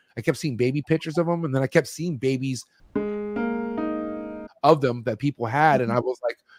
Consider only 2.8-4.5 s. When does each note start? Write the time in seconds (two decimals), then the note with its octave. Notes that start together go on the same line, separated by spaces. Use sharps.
2.95 G#3
3.36 A#3
3.77 D#4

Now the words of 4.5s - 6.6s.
of them that people had and i was like